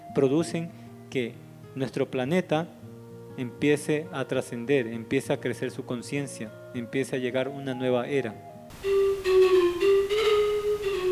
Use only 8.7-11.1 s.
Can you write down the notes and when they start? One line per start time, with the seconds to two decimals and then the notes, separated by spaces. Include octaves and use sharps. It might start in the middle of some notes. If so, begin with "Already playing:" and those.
8.83 G4
9.25 F#4
9.41 F#4
9.53 F4
9.80 G4
10.09 G#4
10.17 A4
10.24 G#4
10.83 G4
10.93 F#4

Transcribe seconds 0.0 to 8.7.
producen que nuestro planeta empiece a trascender, empiece a crecer su conciencia, empiece a llegar una nueva era